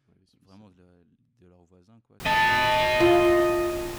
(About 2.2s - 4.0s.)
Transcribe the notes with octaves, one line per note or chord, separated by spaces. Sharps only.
D#5 A5
F4